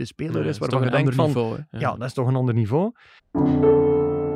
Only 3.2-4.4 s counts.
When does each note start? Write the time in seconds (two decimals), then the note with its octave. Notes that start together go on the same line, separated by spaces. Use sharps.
3.35 G1 F2 D3
3.63 A4